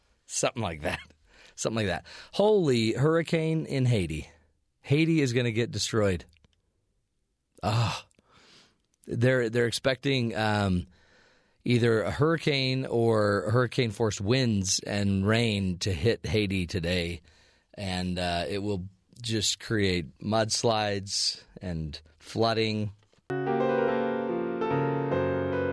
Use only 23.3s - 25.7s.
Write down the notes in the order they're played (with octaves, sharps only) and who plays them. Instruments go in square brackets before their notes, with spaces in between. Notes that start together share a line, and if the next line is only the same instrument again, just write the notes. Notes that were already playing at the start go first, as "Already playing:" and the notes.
Already playing: [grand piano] C#3 F#4
A#3 G4
C5
B4
A#4
A#3 A4
F3
A4
C#3 A#4
F#2 C5
B4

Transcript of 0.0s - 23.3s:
something like that. Something like that. Holy hurricane in Haiti. Haiti is going to get destroyed. Ah. Oh, they're they're expecting um, either a hurricane or hurricane force winds and rain to hit Haiti today, and uh, it will just create mudslides and flooding